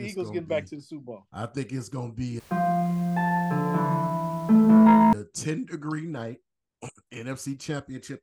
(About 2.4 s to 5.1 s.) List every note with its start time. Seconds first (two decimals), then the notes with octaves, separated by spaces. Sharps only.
2.51 F3
3.16 A5
3.50 D3
3.74 E3
4.49 A3
4.69 E3
4.86 A#5